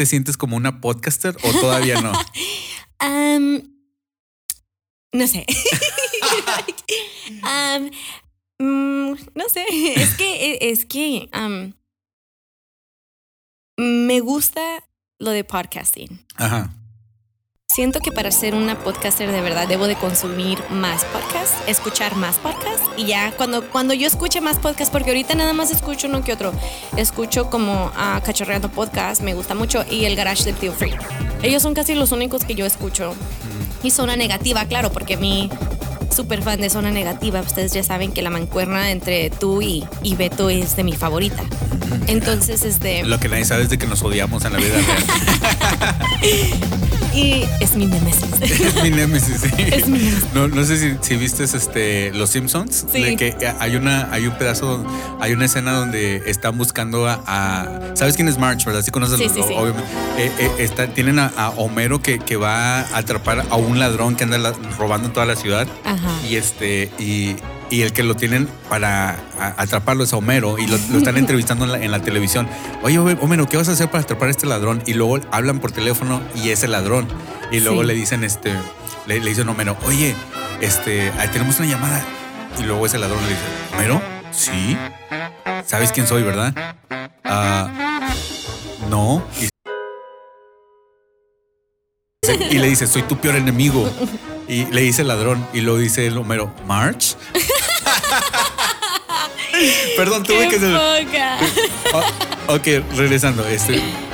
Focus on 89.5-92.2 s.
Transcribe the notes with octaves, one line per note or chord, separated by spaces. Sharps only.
G#4 B4 C5 D#5